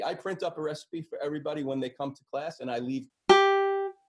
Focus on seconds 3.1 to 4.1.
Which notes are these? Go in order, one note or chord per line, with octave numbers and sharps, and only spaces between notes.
G4